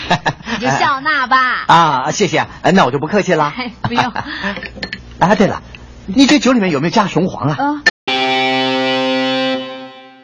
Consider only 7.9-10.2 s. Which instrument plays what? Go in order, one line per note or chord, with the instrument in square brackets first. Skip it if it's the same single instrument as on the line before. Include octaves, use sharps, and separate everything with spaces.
[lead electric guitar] C4 G4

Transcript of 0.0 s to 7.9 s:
你就笑纳吧。啊，谢谢，那我就不客气了。不用。啊，对了，你这酒里面有没有加雄黄啊？